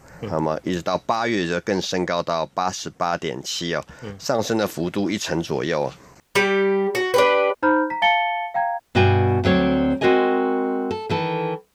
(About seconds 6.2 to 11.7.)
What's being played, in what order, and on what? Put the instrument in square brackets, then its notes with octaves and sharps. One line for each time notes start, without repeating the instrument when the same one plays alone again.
[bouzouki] G3 G4
F#4
D4 G4 B4
[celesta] D#4 C5 A#5 B5 F6 G6
A#5 B6
F5 A5 A6 C#7 G7
F5 G5 A#5 G#6
[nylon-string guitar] G2 B2 F#4 D5 G5 G#5
D2 F#3 C4 C#5 D5
G#3 C4 F#4 A#4 D#5 G#5
A4
D#3 E3 A4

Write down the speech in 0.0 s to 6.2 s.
那么一直到八月就更升高到八十八点七哦，上升的幅度一成左右啊。